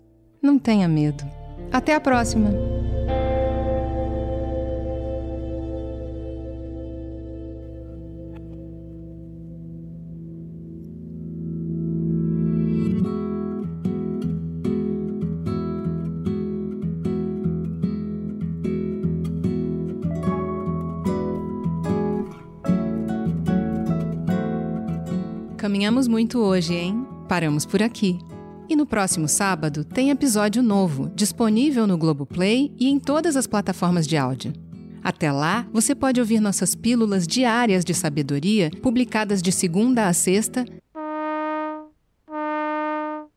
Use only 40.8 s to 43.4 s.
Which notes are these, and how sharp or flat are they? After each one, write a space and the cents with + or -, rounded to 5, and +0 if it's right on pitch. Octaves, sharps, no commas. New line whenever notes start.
D#4 -20
D#4 -40